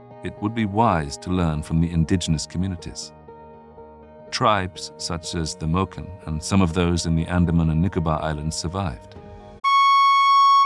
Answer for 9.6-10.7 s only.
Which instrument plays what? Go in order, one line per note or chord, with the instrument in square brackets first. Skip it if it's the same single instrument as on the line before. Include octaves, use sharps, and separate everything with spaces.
[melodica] C#6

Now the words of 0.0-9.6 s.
it would be wise to learn from the indigenous communities. Tribes such as the Moken and some of those in the Andaman and Nicobar Islands survived.